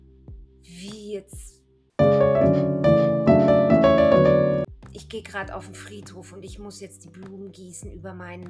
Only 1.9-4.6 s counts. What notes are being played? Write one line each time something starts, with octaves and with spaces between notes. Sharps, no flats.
C#3 G#3 C#4 D5
C#5
E5
D3 F#3 C#4 D5
C#3 E3 A3 D5
C#3 F#3 A3 D4 E5
D5
E3 A3 C#4 E5
C#5
D5
D3 F#3 B3 C#5
D5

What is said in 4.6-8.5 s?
ich gehe gerade auf den Friedhof und ich muss jetzt die Blumen gießen über meinen